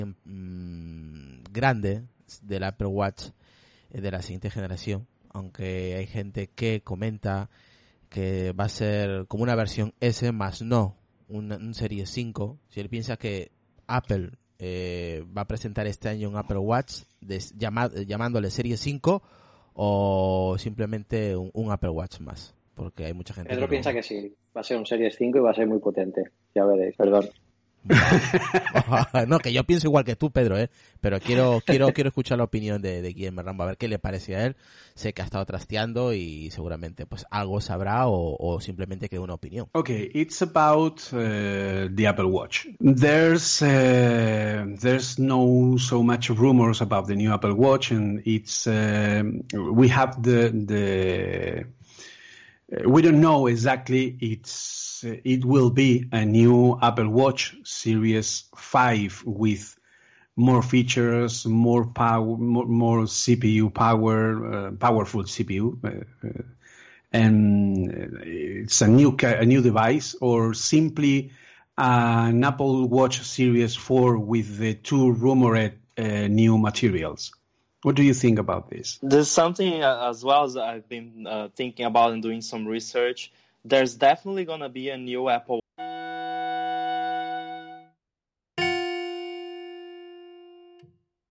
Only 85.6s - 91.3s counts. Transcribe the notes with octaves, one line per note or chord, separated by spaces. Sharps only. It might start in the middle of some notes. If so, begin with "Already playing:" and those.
E3 F#5
F4 F#5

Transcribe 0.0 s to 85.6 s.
mmm, grande del Apple Watch eh, de la siguiente generación, aunque hay gente que comenta que va a ser como una versión S más no un, un Serie 5, si él piensa que Apple eh, va a presentar este año un Apple Watch de, llama, llamándole Serie 5 o simplemente un, un, Apple Watch más, porque hay mucha gente Pedro que piensa no... que sí, va a ser un Series 5 y va a ser muy potente, ya veréis, perdón. no, que yo pienso igual que tú, Pedro, ¿eh? Pero quiero, quiero, quiero escuchar la opinión de, de Guillermo Rambo, a ver qué le parece a él. Sé que ha estado trasteando y seguramente pues algo sabrá o, simplemente que una opinión. Okay, it's about uh, the Apple Watch. There's uh, there's no so much rumors about the new Apple Watch, and it's uh, we have the we don't know exactly. It's uh, it will be a new Apple Watch Series Five with more features, more power, more, more CPU power, uh, powerful CPU, uh, uh, and it's a new a new device, or simply an Apple Watch Series Four with the two rumored uh, new materials. What do you think about this? There's something uh, as well as I've been uh, thinking about and doing some research. There's definitely going to be a new Apple